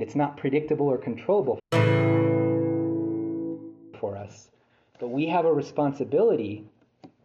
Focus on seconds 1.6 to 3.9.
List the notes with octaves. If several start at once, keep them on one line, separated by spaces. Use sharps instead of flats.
A2 C#3 E3